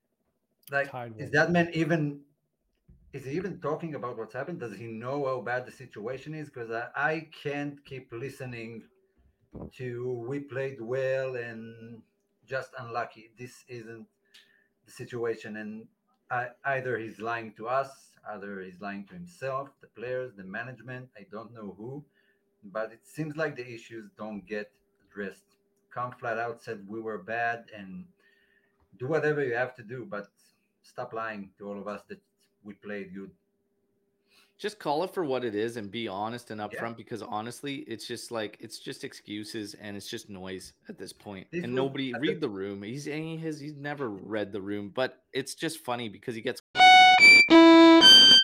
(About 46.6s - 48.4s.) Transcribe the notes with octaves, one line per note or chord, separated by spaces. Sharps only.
F#5
D7
E4
G6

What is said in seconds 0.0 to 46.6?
like is that man even is he even talking about what's happened? Does he know how bad the situation is? Because I, I can't keep listening to we played well and just unlucky. This isn't the situation. And either he's lying to us, either he's lying to himself, the players, the management. I don't know who, but it seems like the issues don't get addressed. Come flat out said we were bad and do whatever you have to do, but stop lying to all of us that we played good just call it for what it is and be honest and upfront yeah. because honestly it's just like it's just excuses and it's just noise at this point. And nobody read the room. He's he has he's never read the room but it's just funny because he gets